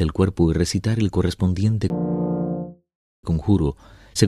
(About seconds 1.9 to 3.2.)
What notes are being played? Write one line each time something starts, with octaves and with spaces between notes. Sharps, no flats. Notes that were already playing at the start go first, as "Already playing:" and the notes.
Already playing: E2 D3 F3 A#3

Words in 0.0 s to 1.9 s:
el cuerpo y recitar el correspondiente